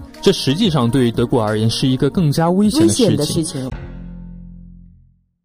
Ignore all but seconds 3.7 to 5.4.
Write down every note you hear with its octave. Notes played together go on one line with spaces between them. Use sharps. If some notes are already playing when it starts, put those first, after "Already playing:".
F1 F2 F3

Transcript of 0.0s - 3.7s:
这实际上对于德国而言是一个更加危险的事情。